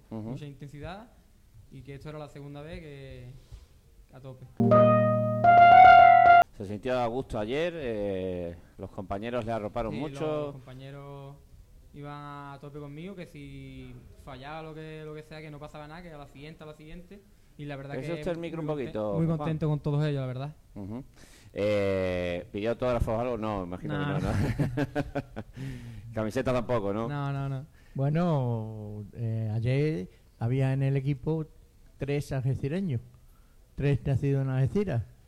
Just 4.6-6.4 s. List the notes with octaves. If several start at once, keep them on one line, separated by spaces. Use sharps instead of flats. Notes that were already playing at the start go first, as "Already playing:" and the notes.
Already playing: A#2 G3 A#3
D#5
F5
F5
F#5
F5
E5
F5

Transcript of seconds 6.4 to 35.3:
Se sintió a gusto ayer, eh, los compañeros le arroparon Sí, mucho. Los compañeros iban a tope conmigo, que si fallaba lo que, lo que sea, que no pasaba nada, que a la siguiente, a la siguiente. Y la verdad ¿Pese que. el micro muy un poquito, Muy Juan? contento con todos ellos, la verdad. Ujú. Eh, ¿Pidió autógrafos o algo? No, imagino No. que no, ¿no? Camiseta tampoco, ¿no? No, no, no. Bueno, eh, ayer había en el equipo tres algecireños, tres nacidos en Algeciras,